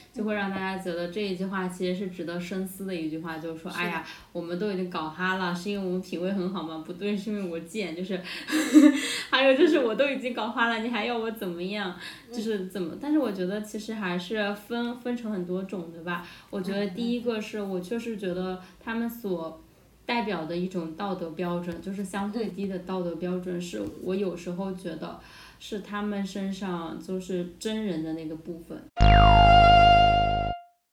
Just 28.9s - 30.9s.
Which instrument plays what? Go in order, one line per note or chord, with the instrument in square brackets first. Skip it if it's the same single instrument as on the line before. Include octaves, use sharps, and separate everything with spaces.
[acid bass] G#1 [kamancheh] F5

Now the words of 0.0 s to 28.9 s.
就会让大家觉得这一句话其实是值得深思的一句话，就是说，哎呀，我们都已经搞哈了，是因为我们品味很好吗？不对，是因为我贱，就是，还有就是我都已经搞哈了，你还要我怎么样？就是怎么？但是我觉得其实还是分分成很多种的吧。我觉得第一个是我确实觉得他们所。代表的一种道德标准，就是相对低的道德标准，是我有时候觉得是他们身上就是真人的那个部分。